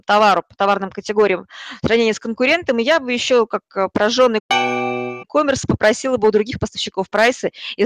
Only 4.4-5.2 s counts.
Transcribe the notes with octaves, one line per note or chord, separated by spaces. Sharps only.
B2 F#5 G5 D6 D7 E7